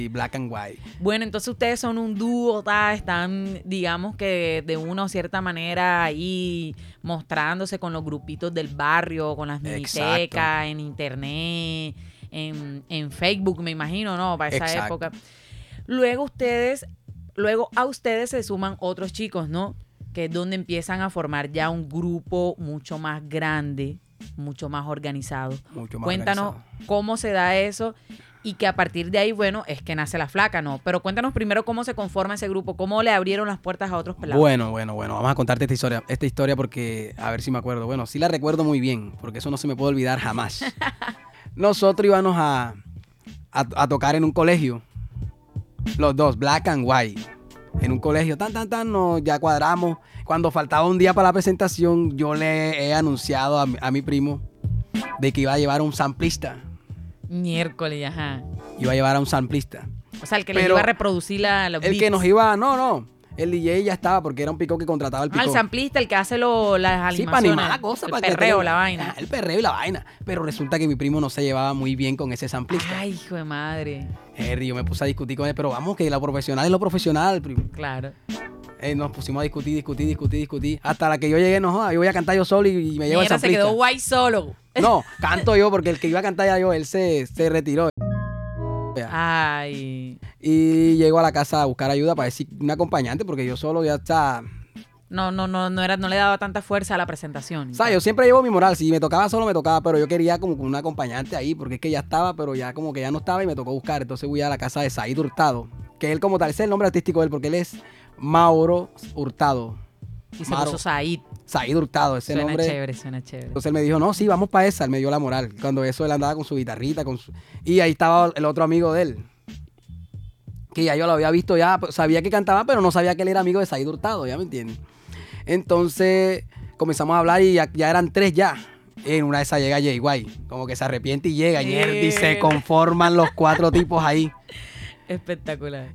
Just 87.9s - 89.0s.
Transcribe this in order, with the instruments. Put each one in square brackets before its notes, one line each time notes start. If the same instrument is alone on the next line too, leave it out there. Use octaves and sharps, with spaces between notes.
[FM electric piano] A#1 D#5 [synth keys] A#2 G3
[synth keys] C6 G#6
[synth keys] A#2 [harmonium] C#3 E4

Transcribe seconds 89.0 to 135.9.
ya. Ay. Y llego a la casa a buscar ayuda para decir un acompañante porque yo solo ya está... No, no, no, no era, no le daba tanta fuerza a la presentación. O sea, yo siempre llevo mi moral. Si me tocaba solo, me tocaba, pero yo quería como un acompañante ahí, porque es que ya estaba, pero ya como que ya no estaba y me tocó buscar. Entonces voy a la casa de Said Hurtado, que él como tal, ese es el nombre artístico de él, porque él es Mauro Hurtado. y se Maro. puso Said. Said Hurtado, ese Suena nombre. chévere, suena chévere. Entonces él me dijo, no, sí, vamos para esa. Él me dio la moral. Cuando eso él andaba con su guitarrita, con su... Y ahí estaba el otro amigo de él. Que ya yo lo había visto ya, pues, sabía que cantaba, pero no sabía que él era amigo de Said Hurtado, ¿ya me entiendes? Entonces comenzamos a hablar y ya, ya eran tres ya. En una de esas llega Jay Guay, como que se arrepiente y llega, y y se conforman los cuatro tipos ahí. Espectacular.